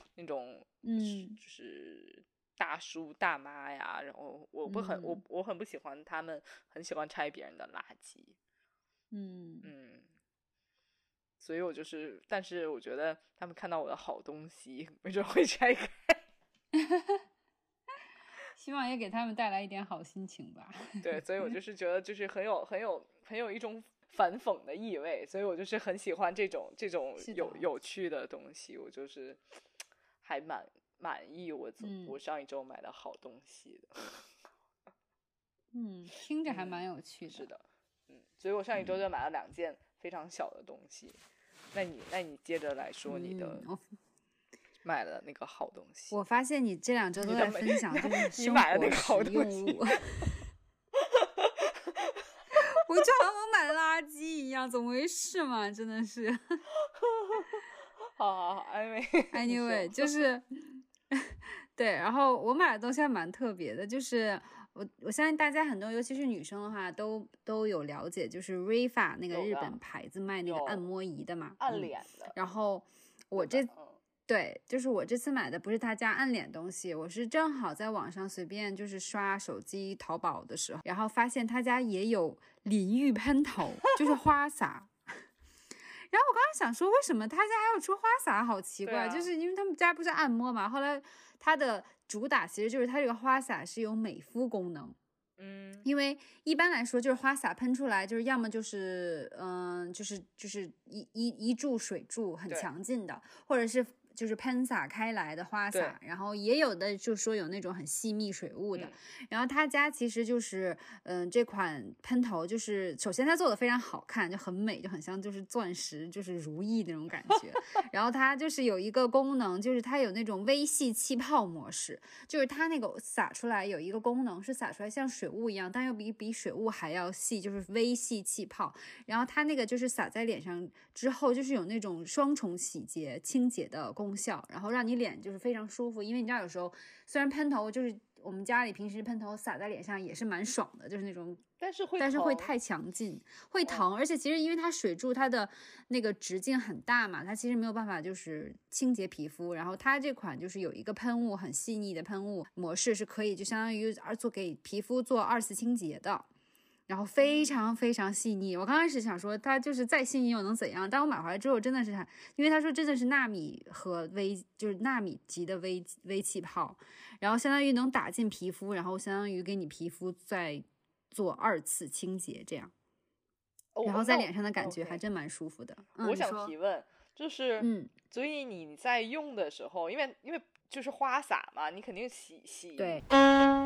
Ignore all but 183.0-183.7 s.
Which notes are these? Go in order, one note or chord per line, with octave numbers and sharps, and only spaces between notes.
C#4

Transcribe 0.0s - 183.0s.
那种，嗯就是大叔大妈呀，然后我不很、我嗯我很不喜欢他们，很喜欢拆别人的垃圾，嗯嗯。所以我就是，但是我觉得他们看到我的好东西，没准会拆开。希望也给他们带来一点好心情吧。对，所以我就 是觉得就是很有很有很有一种反讽的意味，所以我就是很喜欢这种这种有有趣的东西，我就是还蛮满意我我上一周买的好东西的，嗯，听着还嗯蛮有趣的。是的，嗯，所以我上一周就买了两件非常小的东西。那你那你接着来说你的嗯买了那个好东西，我发现你这两周都在分享就是你生买的那活个好实用东西物。我就好像我买垃圾一样，怎么回事嘛？真的是。好好好， anyway anyway 就是 对，然后我买的东西还蛮特别的，就是 我我相信大家很多，尤其是女生的话，都都有了解，就是 Rifa 那个日本牌子卖那个按摩仪的嘛，按脸的。然后我这。对，就是我这次买的不是他家按脸东西，我是正好在网上随便就是刷手机淘宝的时候，然后发现他家也有淋浴喷头，就是花洒。然后我刚刚想说，为什么他家还要出花洒？好奇怪，就是因为他们家不是按摩嘛。后来它的主打其实就是它这个花洒是有美肤功能，嗯，因为一般来说就是花洒喷出来就是要么就是嗯就是就是一一一柱水柱很强劲的，或者是。就是喷洒开来的花洒，然后也有的就说有那种很细密水雾的。然后他家其实就是，嗯，这款喷头就是首先它做的非常好看，就很美，就很像就是钻石，就是如意那种感觉。然后它就是有一个功能，就是它有那种微细气泡模式，就是它那个洒出来有一个功能是洒出来像水雾一样，但又比比水雾还要细，就是微细气泡。然后它那个就是洒在脸上之后，就是有那种双重洗洁清洁的功。功效，然后让你脸就是非常舒服，因为你知道有时候虽然喷头就是我们家里平时喷头洒在脸上也是蛮爽的，就是那种，但是会但是会太强劲，会疼，而且其实因为它水柱它的那个直径很大嘛，它其实没有办法就是清洁皮肤，然后它这款就是有一个喷雾很细腻的喷雾模式是可以就相当于而做给皮肤做二次清洁的。然后非常非常细腻，我刚开始想说它就是再细腻又能怎样？但我买回来之后真的是它，因为他说真的是纳米和微，就是纳米级的微微气泡，然后相当于能打进皮肤，然后相当于给你皮肤再做二次清洁，这样，然后在脸上的感觉还真蛮舒服的。我想提问，就是，嗯，所以你在用的时候，因为因为。就是花洒嘛，你肯定洗洗